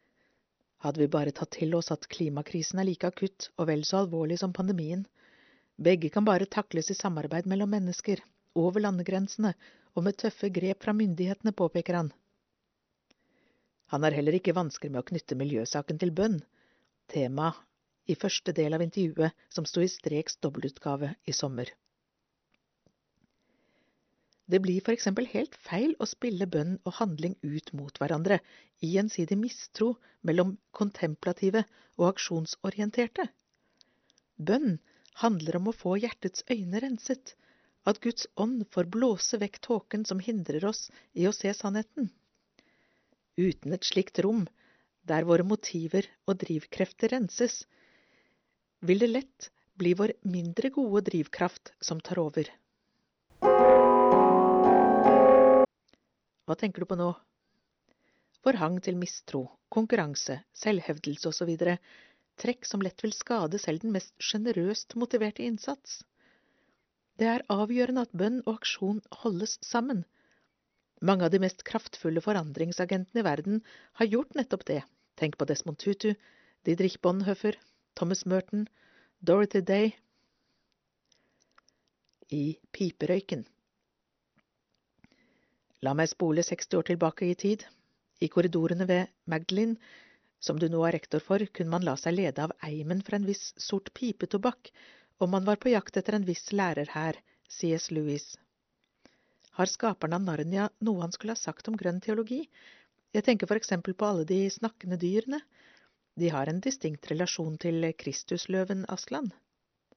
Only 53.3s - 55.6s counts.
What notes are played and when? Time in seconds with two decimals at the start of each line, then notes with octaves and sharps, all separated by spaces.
53.42 F#4 G#4 C5
53.59 B3 D#5
54.11 F#3 G#3 C#4
54.64 A2 C#3 G5
55.04 C3 G#4 C#5